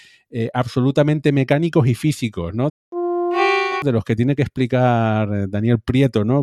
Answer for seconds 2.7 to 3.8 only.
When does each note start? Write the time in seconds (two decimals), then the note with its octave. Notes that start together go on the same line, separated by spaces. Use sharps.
2.93 F4
3.33 F#4 G4